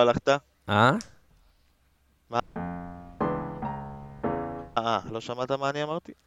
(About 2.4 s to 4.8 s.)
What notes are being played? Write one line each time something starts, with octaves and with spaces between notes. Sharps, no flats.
F2
C#2 E3 B3 D4 G#4 C6
C#2 A#5
E2 C#3 E3